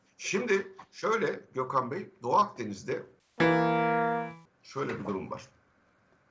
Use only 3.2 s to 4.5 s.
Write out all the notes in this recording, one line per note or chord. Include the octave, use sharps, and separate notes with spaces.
E3 A#3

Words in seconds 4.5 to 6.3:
şöyle bir durum var.